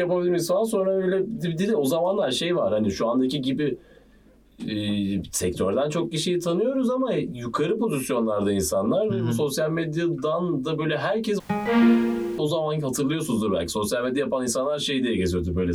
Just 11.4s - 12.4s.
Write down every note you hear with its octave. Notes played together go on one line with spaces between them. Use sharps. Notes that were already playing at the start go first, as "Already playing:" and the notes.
G#3
A#3 B4
F4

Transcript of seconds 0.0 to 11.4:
yapabilir miyiz falan. Sonra öyle bir de o zamanlar şey var hani şu andaki gibi e, sektörden çok kişiyi tanıyoruz ama yukarı pozisyonlarda insanlar ve bu sosyal medyadan da böyle herkes